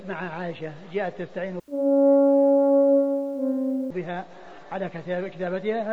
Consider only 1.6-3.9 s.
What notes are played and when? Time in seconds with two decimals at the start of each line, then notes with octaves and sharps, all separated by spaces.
1.71 C#4
3.37 C4